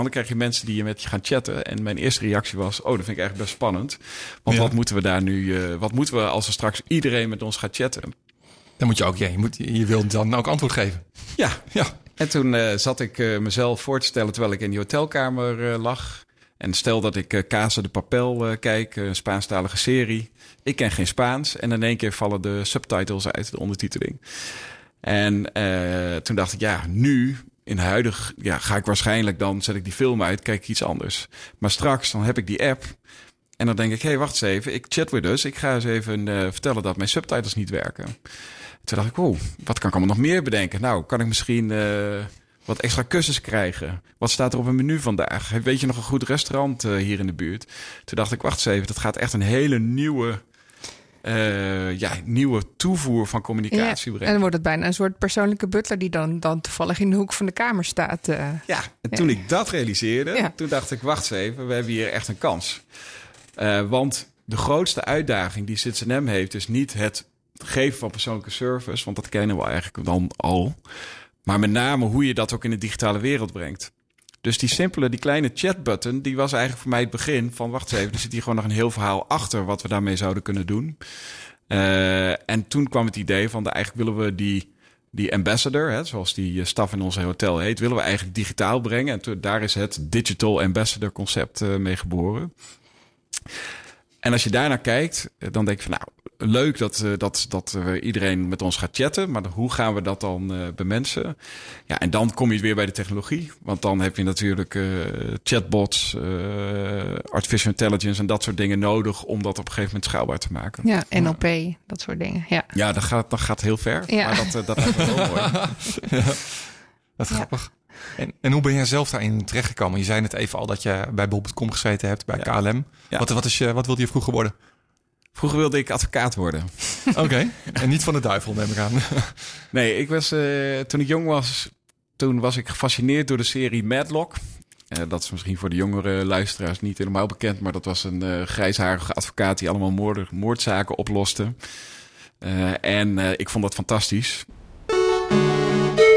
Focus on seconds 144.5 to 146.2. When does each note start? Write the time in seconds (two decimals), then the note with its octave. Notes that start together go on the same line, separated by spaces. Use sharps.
144.89 F#4 A4
145.30 D3 G#3 F#4
145.98 A4 D#5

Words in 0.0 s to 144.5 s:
Dan krijg je mensen die je met je gaan chatten. En mijn eerste reactie was, oh, dat vind ik eigenlijk best spannend. Want Ja. wat moeten we daar nu, wat moeten we als er straks iedereen met ons gaat chatten? Dan moet je ook, ja, je, moet, je wil dan ook antwoord geven. Ja, Ja. En toen eh, zat ik eh, mezelf voor te stellen terwijl ik in die hotelkamer eh, lag. En stel dat ik Casa de Papel kijk, een Spaanstalige serie. Ik ken geen Spaans en in één keer vallen de subtitles uit, de ondertiteling. En toen dacht ik, ja, nu in huidig, ja, ga ik waarschijnlijk dan zet ik die film uit, kijk ik iets anders. Maar straks dan heb ik die app en dan denk ik, hé, hey, wacht eens even, ik chat with us. Ik ga eens even vertellen dat mijn subtitles niet werken. Toen dacht ik, oh, wat kan ik allemaal nog meer bedenken? Nou, kan ik misschien eh, wat extra kussens krijgen? Wat staat er op een menu vandaag? Weet je nog een goed restaurant eh, hier in de buurt? Toen dacht ik, wacht eens even, dat gaat echt een hele nieuwe, eh, ja, nieuwe toevoer van communicatie en brengen. dan wordt het bijna een soort persoonlijke butler die dan, dan toevallig in de hoek van de kamer staat. Ja, en toen ik dat realiseerde, Ja. toen dacht ik, wacht eens even, we hebben hier echt een kans. Want de grootste uitdaging die CitizenM heeft, is niet het geven van persoonlijke service, want dat kennen we eigenlijk dan al. Maar met name hoe je dat ook in de digitale wereld brengt. Dus die simpele, die kleine chatbutton, die was eigenlijk voor mij het begin van, wacht even, er zit hier gewoon nog een heel verhaal achter wat we daarmee zouden kunnen doen. Eh, en toen kwam het idee van, de, eigenlijk willen we die, die ambassador, hè, zoals die eh, staf in ons hotel heet, willen we eigenlijk digitaal brengen. En toen, daar is het digital ambassador concept eh, mee geboren. En als je daarnaar kijkt, eh, dan denk je van nou, leuk dat, eh, dat, dat eh, iedereen met ons gaat chatten. Maar hoe gaan we dat dan eh bemensen? Ja, en dan kom je weer bij de technologie. Want dan heb je natuurlijk eh, chatbots, eh, artificial intelligence en dat soort dingen nodig om dat op een gegeven moment schaalbaar te maken. Ja, NLP, dat soort dingen. Ja. Ja, dat gaat, dat gaat heel ver. Ja. Maar dat, dat lijkt me wel mooi. Dat is Ja. grappig. En, en hoe ben jij zelf daarin terechtgekomen? Je zei net even al dat je bij Bob.com gezeten hebt, bij Ja. KLM. Ja. Wat, wat, is je, wat wilde je vroeger worden? Vroeger wilde ik advocaat worden. Oké. En niet van de duivel, neem ik aan. Nee, ik was, eh, toen ik jong was, toen was ik gefascineerd door de serie Madlock. Eh, dat is misschien voor de jongere luisteraars niet helemaal bekend, maar dat was een eh, grijsharige advocaat die allemaal moorden, moordzaken oploste. En ik vond dat fantastisch.